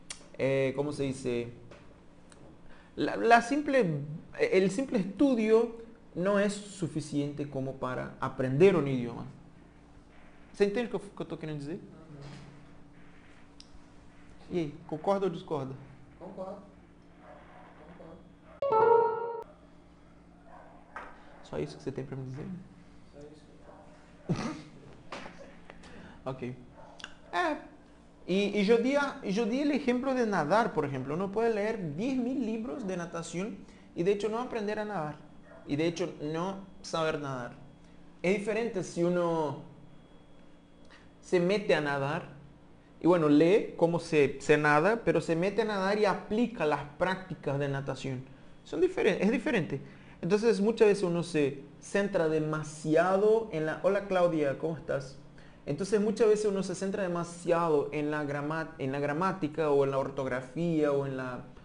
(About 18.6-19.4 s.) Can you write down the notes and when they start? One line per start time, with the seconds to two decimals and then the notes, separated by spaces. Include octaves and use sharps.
18.62 C#5
18.72 A4
18.81 A#4